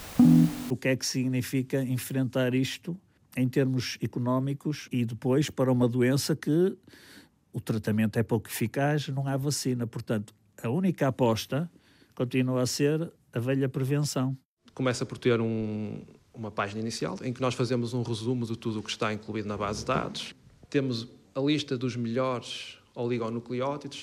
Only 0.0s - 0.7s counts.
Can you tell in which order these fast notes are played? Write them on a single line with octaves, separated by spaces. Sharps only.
B3 D4 E3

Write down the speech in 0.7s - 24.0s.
o que é que significa enfrentar isto em termos económicos e depois para uma doença que o tratamento é pouco eficaz, não há vacina. Portanto, a única aposta continua a ser a velha prevenção. Começa por ter um, uma página inicial em que nós fazemos um resumo de tudo o que está incluído na base de dados. Temos a lista dos melhores oligonucleótidos